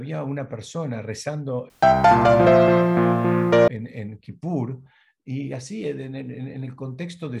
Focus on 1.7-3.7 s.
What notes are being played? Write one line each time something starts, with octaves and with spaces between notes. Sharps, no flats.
C2 E5 G5
F5 A5
A#2
D5 F5
F3
C5 E5
F3
A#2
F3
A#2 A#4 D5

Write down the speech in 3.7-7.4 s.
en, en Kippur, y así, en, el contexto de